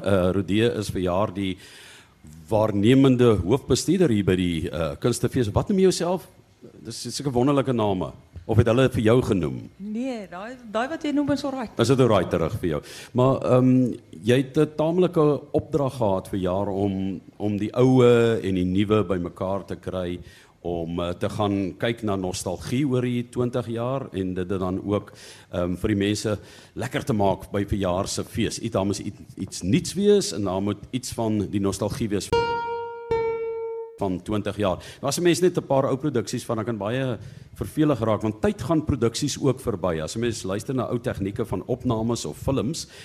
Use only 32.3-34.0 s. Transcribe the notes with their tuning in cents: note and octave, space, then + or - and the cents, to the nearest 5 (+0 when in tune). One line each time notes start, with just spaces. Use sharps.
A#4 +5
A#4 -45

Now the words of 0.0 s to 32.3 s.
Uh Rodee is verjaar die waarnemende hoofbestuurder hier by die uh Kunstefees. Wat noem jy jouself? Dis seker wonderlike name. Of het hulle vir jou genoem? Nee, daai daai wat jy noem is alright. Is dit reg terug vir jou? Maar ehm um, jy het 'n taamlike opdrag gehad vir jaar om om die oue en die nuwe bymekaar te kry om uh, te gaan kyk na nostalgie oor die 20 jaar en dit dit dan ook um, vir die mense lekker te maak by verjaar se fees. Iets daar moet iets, iets nuuts wees en daar moet iets van die nostalgie wees